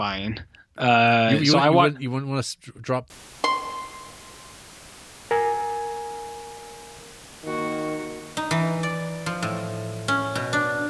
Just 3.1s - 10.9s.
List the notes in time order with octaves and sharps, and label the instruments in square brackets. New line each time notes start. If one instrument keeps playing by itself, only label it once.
[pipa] C6
[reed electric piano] A#4 G#5
[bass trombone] D#3 [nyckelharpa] A#3 F#4
[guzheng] D#4
E3
D5
F3
A2
C#4
B2
D4